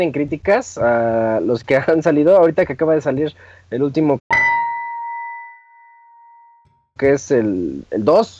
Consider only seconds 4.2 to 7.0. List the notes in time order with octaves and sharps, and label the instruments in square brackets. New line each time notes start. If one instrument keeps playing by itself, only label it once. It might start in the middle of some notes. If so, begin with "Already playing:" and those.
[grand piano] A#5 B6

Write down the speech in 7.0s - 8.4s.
que es el, el 2,